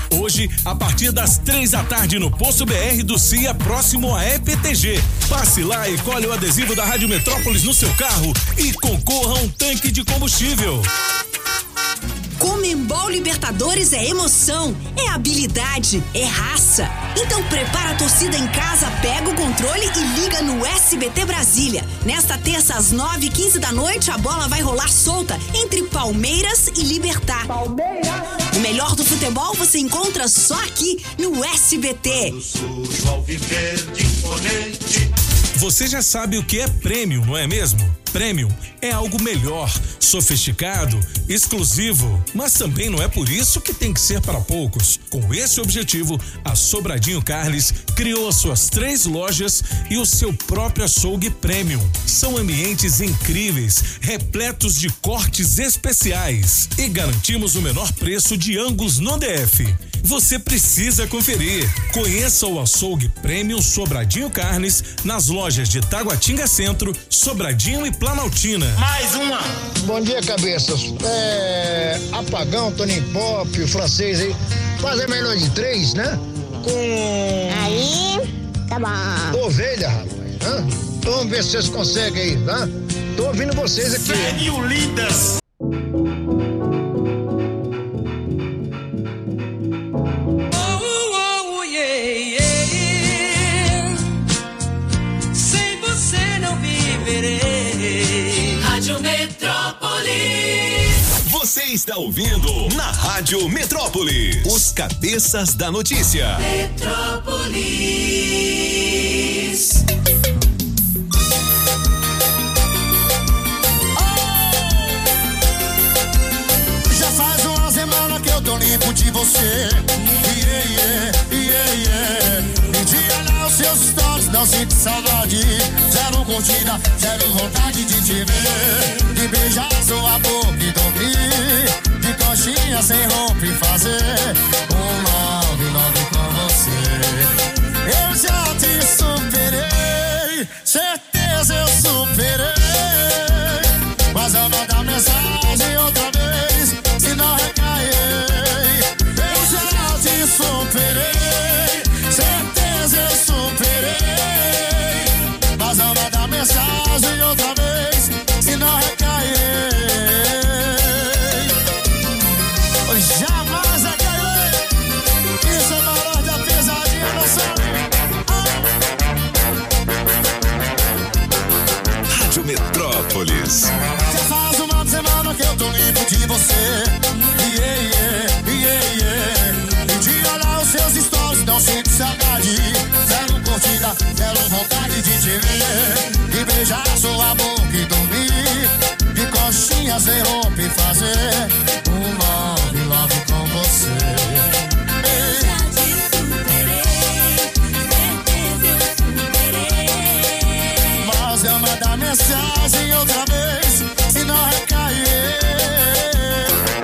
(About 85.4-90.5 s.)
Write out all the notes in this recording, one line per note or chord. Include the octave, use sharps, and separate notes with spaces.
E2 C#3 A3 E4
E2 E3 C#4
A2 F#3 B3 E4
C#3 E3 A3 F#4
A2 F#3 B3 F#4
A2 A3 C#4 F#4
B2 B3 F#4
E2 B2 A3 F#4
F#2 C#3 E3 C#4 F#4
C#3 A3 C#4
A2 F#3 A3
A2 F#3 B3 F#4
A2 E3 C#4 E4
E2 C#3 A3 E4
F#2 E3 C#4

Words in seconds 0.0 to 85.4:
Hoje, a partir das três da tarde no Posto BR do CIA, próximo à EPTG. Passe lá e colhe o adesivo da Rádio Metrópolis no seu carro e concorra a um tanque de combustível. Comembol Libertadores é emoção, é habilidade, é raça. Então prepara a torcida em casa, pega o controle e liga no SBT Brasília. Nesta terça às 9 e 15 da noite, a bola vai rolar solta entre Palmeiras e Libertar. Palmeiras! O melhor do futebol você encontra só aqui no SBT. Você já sabe o que é prêmio, não é mesmo? Premium é algo melhor, sofisticado, exclusivo, mas também não é por isso que tem que ser para poucos. Com esse objetivo, a Sobradinho Carles criou as suas três lojas e o seu próprio açougue Premium. São ambientes incríveis, repletos de cortes especiais e garantimos o menor preço de angus no DF. Você precisa conferir. Conheça o açougue Premium Sobradinho Carnes nas lojas de Taguatinga Centro, Sobradinho e Planaltina. Mais uma. Bom dia, cabeças. É. Apagão, Tony Pop, o francês aí. Fazer melhor de três, né? Com. Aí, tá bom. Ovelha, rapaz. Hã? Então vamos ver se vocês conseguem aí, tá? Tô ouvindo vocês aqui. Segue o Lidas.